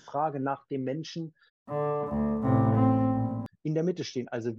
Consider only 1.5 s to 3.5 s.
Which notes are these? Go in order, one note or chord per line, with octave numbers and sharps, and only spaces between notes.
D3
D2
A1 C3
C4
A#1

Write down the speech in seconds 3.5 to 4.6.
in der Mitte stehen. Also